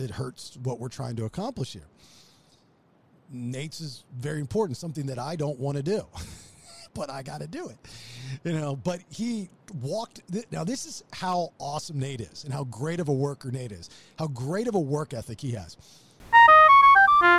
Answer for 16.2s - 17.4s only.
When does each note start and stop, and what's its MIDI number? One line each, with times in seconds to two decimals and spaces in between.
16.33 16.48 82
16.48 16.67 75
16.68 16.78 85
16.82 16.94 85
16.96 17.07 79
17.08 17.18 86
17.22 17.36 65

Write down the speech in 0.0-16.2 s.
It hurts what we're trying to accomplish here. Nate's is very important, something that I don't want to do, but I got to do it. You know, but he walked. Now, this is how awesome Nate is and how great of a worker Nate is, how great of a work ethic he has.